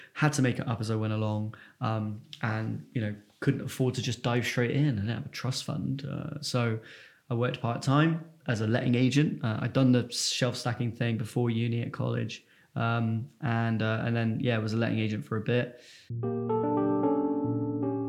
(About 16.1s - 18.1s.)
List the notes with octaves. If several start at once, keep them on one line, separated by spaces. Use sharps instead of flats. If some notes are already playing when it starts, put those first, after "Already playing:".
Already playing: A#2
A#3 G4
A4
D4
G4
C#4 A4
A#2
C#4 G4